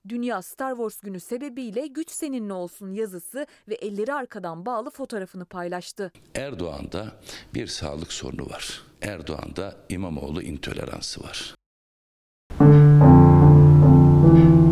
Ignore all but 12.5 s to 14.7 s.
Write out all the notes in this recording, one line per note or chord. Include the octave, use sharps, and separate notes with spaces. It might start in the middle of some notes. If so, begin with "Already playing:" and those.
D3
F2
D3
F2
E3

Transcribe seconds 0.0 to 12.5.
Dünya Star Wars günü sebebiyle güç seninle olsun yazısı ve elleri arkadan bağlı fotoğrafını paylaştı. Erdoğan'da bir sağlık sorunu var. Erdoğan'da İmamoğlu intoleransı var.